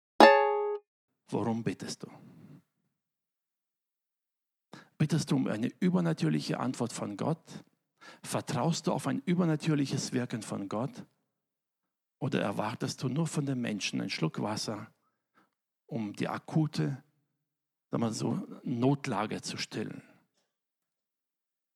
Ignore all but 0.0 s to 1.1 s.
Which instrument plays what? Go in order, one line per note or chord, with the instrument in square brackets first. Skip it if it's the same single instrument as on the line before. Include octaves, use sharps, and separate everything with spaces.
[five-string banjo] G#4 C#5 A5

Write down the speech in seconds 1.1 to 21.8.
worum bittest du? Bittest du um eine übernatürliche Antwort von Gott? Vertraust du auf ein übernatürliches Wirken von Gott? Oder erwartest du nur von den Menschen einen Schluck Wasser, um die akute sagen wir so, Notlage zu stillen.